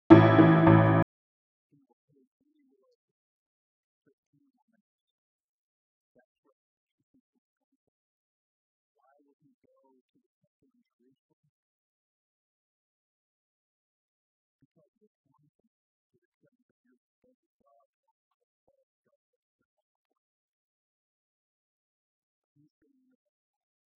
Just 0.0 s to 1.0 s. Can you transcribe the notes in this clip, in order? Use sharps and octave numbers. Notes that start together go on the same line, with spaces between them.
A1 E4
E3
A1